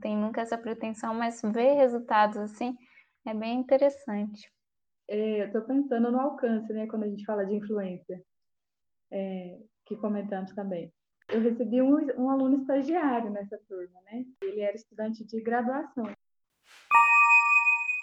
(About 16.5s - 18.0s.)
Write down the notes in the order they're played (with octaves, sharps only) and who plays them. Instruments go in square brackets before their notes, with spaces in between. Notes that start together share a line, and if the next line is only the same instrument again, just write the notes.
[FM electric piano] A#5 D6 [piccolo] D#7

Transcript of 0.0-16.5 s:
tem nunca essa pretensão, mas ver resultados assim é bem interessante. É, eu estou pensando no alcance, né? Quando a gente fala de influência, é, que comentamos também eu recebi um, um aluno estagiário nessa turma, né? Ele era estudante de graduação.